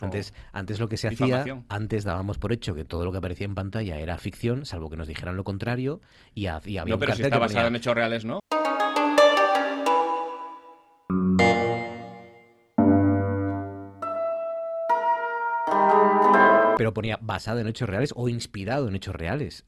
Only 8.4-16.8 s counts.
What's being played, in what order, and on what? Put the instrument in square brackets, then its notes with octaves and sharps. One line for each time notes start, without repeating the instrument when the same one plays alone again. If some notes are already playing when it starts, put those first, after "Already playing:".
[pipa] D#4
C#4
G#4
D4
D5
G4
C#4
E3
[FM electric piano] F#2
[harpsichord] A#2 [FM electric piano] C7
[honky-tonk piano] G2
[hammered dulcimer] E5
A#4
D#3 G3
G3 G#3
G3 B3
A2 C5 E5 G5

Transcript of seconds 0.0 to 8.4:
Antes, antes lo que se hacía, antes dábamos por hecho que todo lo que aparecía en pantalla era ficción, salvo que nos dijeran lo contrario, y, y había No, un pero si está que basado ponía- en hechos reales, ¿no?